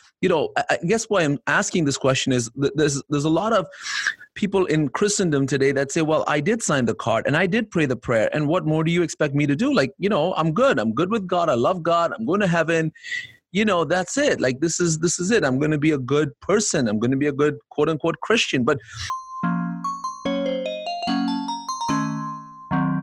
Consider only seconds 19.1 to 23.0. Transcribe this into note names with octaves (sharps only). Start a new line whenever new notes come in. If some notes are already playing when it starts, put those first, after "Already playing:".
Already playing: C6
F3 A#3 C#4
C#6
C6
F#3 A#3 C#4 C#5
C5
D#5
F5
F5
F#3 A#3 C#4 F#5
A5
A#5
C6
A#5
D#3 A3 C#4 C6
D#3 F#3 C4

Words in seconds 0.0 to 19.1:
you know I, I guess why i'm asking this question is there's there's a lot of people in Christendom today that say, well, I did sign the card and I did pray the prayer. And what more do you expect me to do? Like, you know, I'm good. I'm good with God. I love God. I'm going to heaven. You know, that's it. Like this is this is it. I'm going to be a good person. I'm going to be a good quote unquote Christian. But